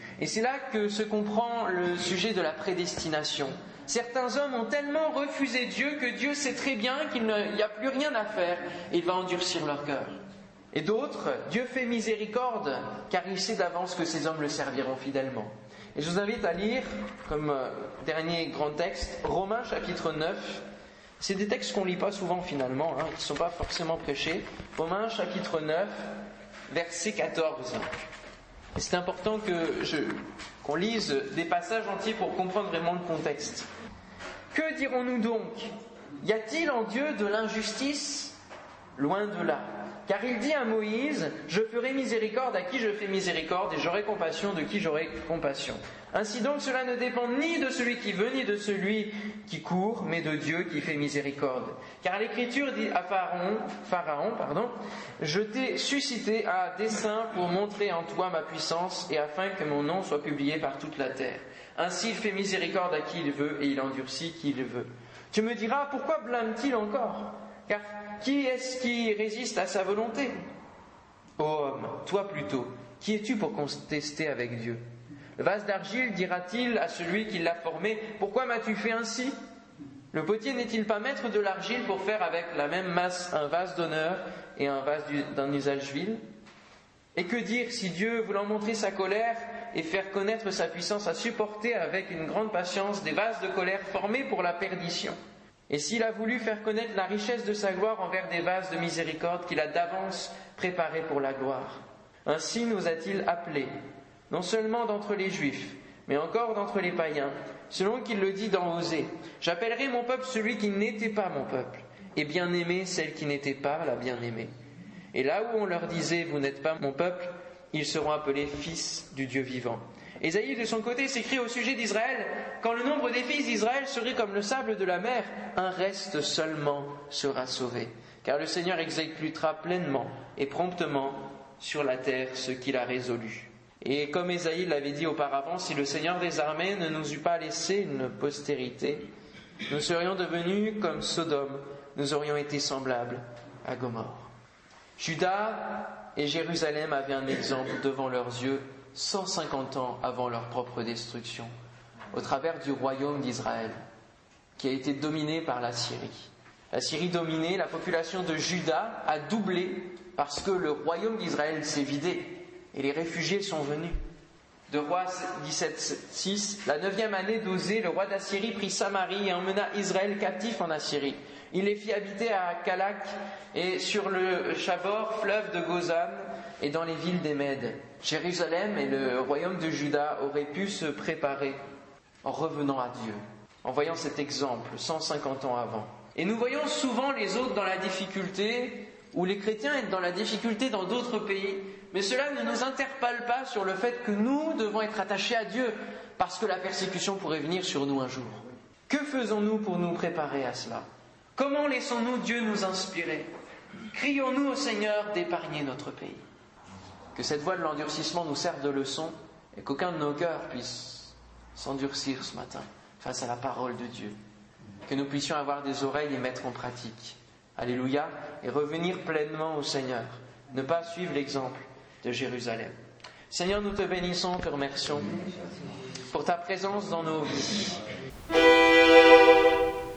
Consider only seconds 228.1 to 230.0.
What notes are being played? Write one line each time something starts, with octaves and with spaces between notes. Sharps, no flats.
E4 G4 B4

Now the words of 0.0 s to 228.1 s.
Et c'est là que se comprend le sujet de la prédestination. Certains hommes ont tellement refusé Dieu que Dieu sait très bien qu'il n'y a plus rien à faire et il va endurcir leur cœur. Et d'autres, Dieu fait miséricorde car il sait d'avance que ces hommes le serviront fidèlement. Et je vous invite à lire, comme euh, dernier grand texte, Romains chapitre 9. C'est des textes qu'on lit pas souvent finalement, hein, qui ne sont pas forcément prêchés. Romains chapitre 9, verset 14. C'est important qu'on lise des passages entiers pour comprendre vraiment le contexte. Que dirons-nous donc? Y a-t-il en Dieu de l'injustice? Loin de là. Car il dit à Moïse, je ferai miséricorde à qui je fais miséricorde et j'aurai compassion de qui j'aurai compassion. Ainsi donc cela ne dépend ni de celui qui veut ni de celui qui court, mais de Dieu qui fait miséricorde. Car l'Écriture dit à Pharaon, je t'ai suscité à dessein pour montrer en toi ma puissance et afin que mon nom soit publié par toute la terre. Ainsi il fait miséricorde à qui il veut et il endurcit qui il veut. Tu me diras, pourquoi blâme-t-il encore? Car qui est-ce qui résiste à sa volonté? Ô homme, toi plutôt, qui es-tu pour contester avec Dieu? Le vase d'argile dira-t-il à celui qui l'a formé, pourquoi m'as-tu fait ainsi? Le potier n'est-il pas maître de l'argile pour faire avec la même masse un vase d'honneur et un vase d'un usage vil? Et que dire si Dieu, voulant montrer sa colère et faire connaître sa puissance, a supporté avec une grande patience des vases de colère formés pour la perdition? Et s'il a voulu faire connaître la richesse de sa gloire envers des vases de miséricorde qu'il a d'avance préparés pour la gloire. Ainsi nous a-t-il appelés, non seulement d'entre les Juifs, mais encore d'entre les païens, selon qu'il le dit dans Osée. J'appellerai mon peuple celui qui n'était pas mon peuple, et bien-aimé celle qui n'était pas la bien-aimée. Et là où on leur disait, vous n'êtes pas mon peuple, ils seront appelés fils du Dieu vivant. Ésaïe, de son côté, s'écrit au sujet d'Israël, quand le nombre des fils d'Israël serait comme le sable de la mer, un reste seulement sera sauvé. Car le Seigneur exécutera pleinement et promptement sur la terre ce qu'il a résolu. Et comme Ésaïe l'avait dit auparavant, si le Seigneur des armées ne nous eût pas laissé une postérité, nous serions devenus comme Sodome, nous aurions été semblables à Gomorre. Judas et Jérusalem avaient un exemple devant leurs yeux 150 ans avant leur propre destruction, au travers du royaume d'Israël, qui a été dominé par la Syrie. La Syrie dominée, la population de Juda a doublé parce que le royaume d'Israël s'est vidé et les réfugiés sont venus. De roi 17.6, la neuvième année d'Osée, le roi d'Assyrie prit Samarie et emmena Israël captif en Assyrie. Il les fit habiter à Kalak et sur le Chabor, fleuve de Gozan, et dans les villes des Mèdes. Jérusalem et le royaume de Juda auraient pu se préparer en revenant à Dieu, en voyant cet exemple 150 ans avant. Et nous voyons souvent les autres dans la difficulté, ou les chrétiens être dans la difficulté dans d'autres pays, mais cela ne nous interpelle pas sur le fait que nous devons être attachés à Dieu, parce que la persécution pourrait venir sur nous un jour. Que faisons-nous pour nous préparer à cela? Comment laissons-nous Dieu nous inspirer? Crions-nous au Seigneur d'épargner notre pays? Que cette voie de l'endurcissement nous serve de leçon et qu'aucun de nos cœurs puisse s'endurcir ce matin face à la parole de Dieu. Que nous puissions avoir des oreilles et mettre en pratique. Alléluia. Et revenir pleinement au Seigneur. Ne pas suivre l'exemple de Jérusalem. Seigneur, nous te bénissons, te remercions pour ta présence dans nos vies.